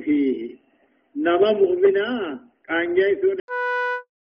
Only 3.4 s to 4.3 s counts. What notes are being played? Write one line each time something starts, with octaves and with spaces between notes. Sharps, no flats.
B4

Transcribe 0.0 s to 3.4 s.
فيه. نما مؤمنا كان جيسون